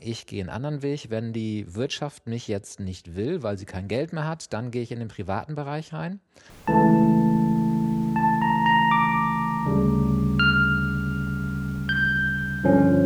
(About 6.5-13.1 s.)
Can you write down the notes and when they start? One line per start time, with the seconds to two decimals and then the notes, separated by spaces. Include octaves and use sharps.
6.67 C#2 C#3 E3 A3 A5
8.16 A5
8.42 A#5
8.66 A#5
8.91 D6
9.66 D2 C#3 G3
10.39 F6
11.89 G6
12.64 G2 D3 F3 C#4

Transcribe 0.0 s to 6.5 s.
Ich gehe einen anderen Weg. Wenn die Wirtschaft mich jetzt nicht will, weil sie kein Geld mehr hat, dann gehe ich in den privaten Bereich rein.